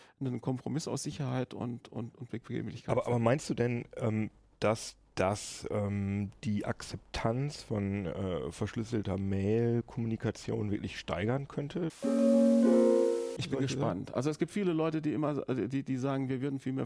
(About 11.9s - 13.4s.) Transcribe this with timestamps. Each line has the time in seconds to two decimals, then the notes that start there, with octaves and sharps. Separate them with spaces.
12.03 A#3 C#4 G#4 C#5
12.19 C#5
12.33 A#3 C#4 G#4
12.63 C4 F4 G#4 C5
12.73 A#4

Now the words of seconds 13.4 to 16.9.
Ich bin gespannt. Also es gibt viele Leute, die immer, also die, die sagen, wir würden viel mehr